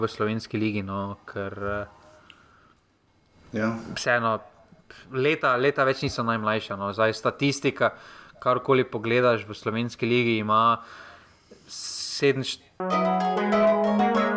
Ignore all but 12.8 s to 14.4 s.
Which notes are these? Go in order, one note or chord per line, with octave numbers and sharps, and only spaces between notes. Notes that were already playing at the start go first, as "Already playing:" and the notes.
Already playing: F#3
E4 B4 D#5
E4
G#4 C#5
G#3 B3
E4 B4 D#5
E4
A#4 C#5
A#3 F#4
G#3 C#5 E5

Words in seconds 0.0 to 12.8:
v slovenski ligi, no, ker uh, Ja. vseeno leta, leta več niso najmlajša. No. Zdaj, statistika, karkoli pogledaš v slovenski ligi, ima 47,